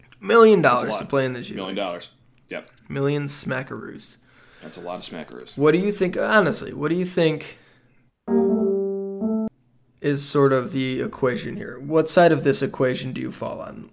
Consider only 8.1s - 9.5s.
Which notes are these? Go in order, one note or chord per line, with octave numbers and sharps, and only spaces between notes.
G3 A#3
G3 A#3
A3
G3
A3